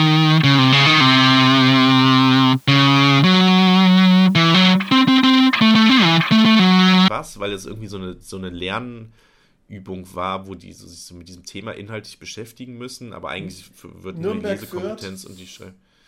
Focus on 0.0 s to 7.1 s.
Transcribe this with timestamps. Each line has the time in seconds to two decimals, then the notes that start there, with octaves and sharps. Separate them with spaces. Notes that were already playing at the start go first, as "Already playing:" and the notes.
Already playing: D#3
0.44 C#3
0.58 C3
0.72 C#3
0.86 D#3
1.01 C3
2.68 C#3
3.24 F#3
4.35 E3
4.54 F#3
4.92 C4
5.08 C4
5.24 C4
5.61 A3
5.76 A3
5.89 C4
6.03 E3
6.32 A3
6.46 A3
6.59 F#3